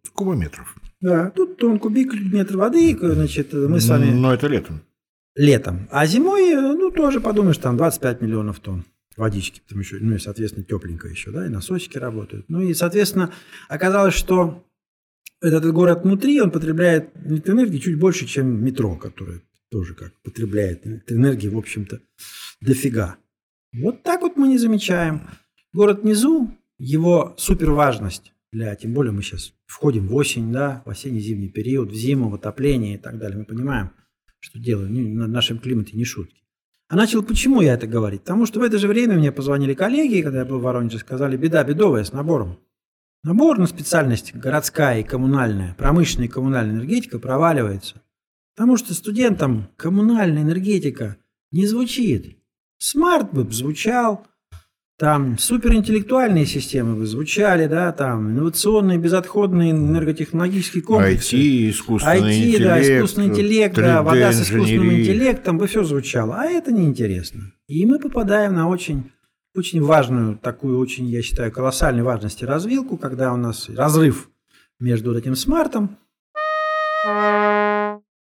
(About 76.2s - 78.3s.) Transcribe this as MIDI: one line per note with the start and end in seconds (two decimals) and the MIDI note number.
76.37 77.61 75
77.06 77.93 56